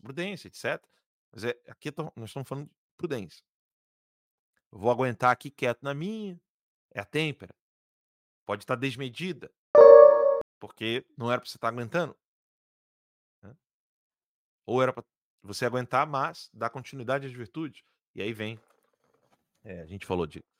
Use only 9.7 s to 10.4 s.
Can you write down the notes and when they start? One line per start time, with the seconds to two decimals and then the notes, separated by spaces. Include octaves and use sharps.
9.75 D5
9.78 A#4
9.81 C#5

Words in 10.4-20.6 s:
porque não era para você estar aguentando. Né? Ou era para você aguentar, mas dar continuidade às virtudes. E aí vem. É, a gente falou de